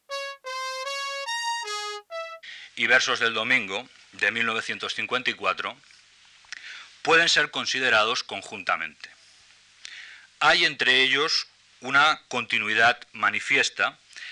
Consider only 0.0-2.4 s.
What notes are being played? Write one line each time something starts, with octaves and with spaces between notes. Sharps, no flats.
C#5
C5
C#5
A#5
G#4
E5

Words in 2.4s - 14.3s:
y Versos del Domingo, de 1954, pueden ser considerados conjuntamente. Hay entre ellos una continuidad manifiesta